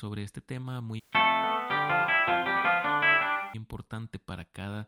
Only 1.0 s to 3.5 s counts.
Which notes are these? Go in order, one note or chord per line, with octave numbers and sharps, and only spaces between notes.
F2 A3 A4
B3
D3 G3 G4
F3 F4
G3
E4
F2 F3 F4
G3 G4
B3
F3 F4
D3 D4
E4
G3
D4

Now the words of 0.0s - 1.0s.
sobre este tema muy